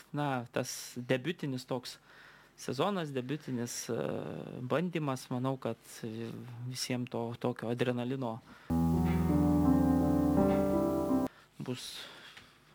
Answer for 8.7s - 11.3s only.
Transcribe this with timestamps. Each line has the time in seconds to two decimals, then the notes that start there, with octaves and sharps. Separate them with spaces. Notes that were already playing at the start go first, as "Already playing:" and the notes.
Already playing: E2
8.93 F#3
9.29 D3
9.65 C4
10.01 D3
10.37 G3
10.73 E4
11.09 C4